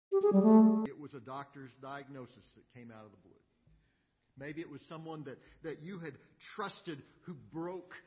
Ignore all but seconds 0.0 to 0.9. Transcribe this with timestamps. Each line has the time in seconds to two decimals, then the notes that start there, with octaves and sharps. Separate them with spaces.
0.12 G4
0.22 G#4
0.32 G3
0.43 A3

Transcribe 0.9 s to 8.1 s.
it was a doctor's diagnosis that came out of the blue. Maybe it was someone that, that you had trusted who broke